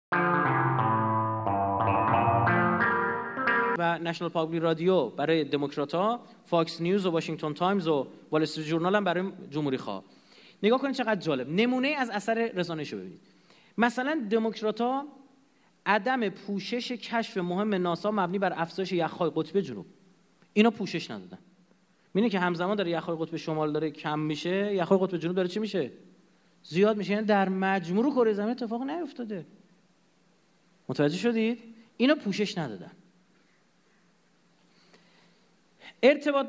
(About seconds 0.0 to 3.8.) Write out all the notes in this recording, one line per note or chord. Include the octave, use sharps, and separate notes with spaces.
D3 F3
D3
C3 E3
A2
G2
A2
G2
A2
C3
G2 A#2
F3 A3
G3 A#3
C4
G3 A#3